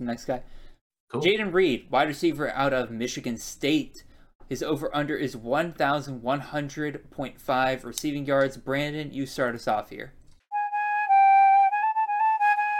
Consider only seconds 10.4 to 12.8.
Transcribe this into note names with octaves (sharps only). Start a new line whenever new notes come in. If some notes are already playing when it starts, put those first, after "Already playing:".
G#5
G#5
G5
G#5
A5
A5
G#5
A5
G#5
G#5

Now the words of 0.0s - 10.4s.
the next guy. Cool. Jayden Reed, wide receiver out of Michigan State. His over under is 1,100.5 receiving yards. Brandon, you start us off here.